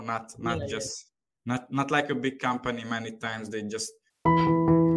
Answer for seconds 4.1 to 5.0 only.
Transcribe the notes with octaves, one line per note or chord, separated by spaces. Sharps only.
E3 B5
E3
E3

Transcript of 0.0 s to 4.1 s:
not not yeah, just yeah. not not like a big company many times. They just